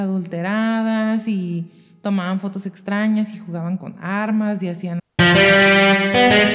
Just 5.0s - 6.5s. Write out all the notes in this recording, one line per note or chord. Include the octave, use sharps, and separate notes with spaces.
F3
G3
B3
G#3